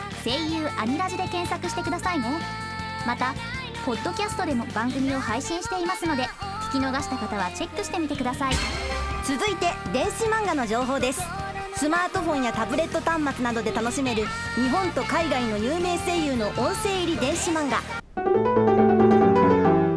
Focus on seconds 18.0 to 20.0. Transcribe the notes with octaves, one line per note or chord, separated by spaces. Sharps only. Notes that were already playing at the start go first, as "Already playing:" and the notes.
F#4
G4
A2 A4
B4
A2 A4
G4
A3 G4
F#4
A2 G4
G4
F#2 G4
B4
F#2
A4
E3 G4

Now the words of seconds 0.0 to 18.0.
声優アニラジで検索してくださいね。またポッドキャストでも番組を配信していますので聞き逃した方はチェックしてみてください。続いて電子漫画の情報です。スマートフォンやタブレット端末などで楽しめる日本と海外の有名声優の音声入り電子漫画